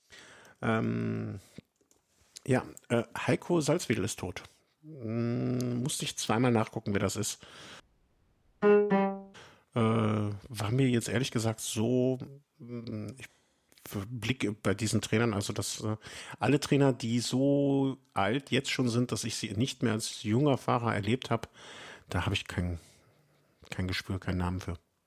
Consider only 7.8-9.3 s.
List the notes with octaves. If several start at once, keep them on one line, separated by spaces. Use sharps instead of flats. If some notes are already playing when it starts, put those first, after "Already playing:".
G#3
G3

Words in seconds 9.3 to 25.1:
Äh, war mir jetzt ehrlich gesagt so, hm, ich Blick bei diesen Trainern, also dass äh, alle Trainer, die so alt jetzt schon sind, dass ich sie nicht mehr als junger Fahrer erlebt habe, da habe ich kein, kein Gespür, keinen Namen für.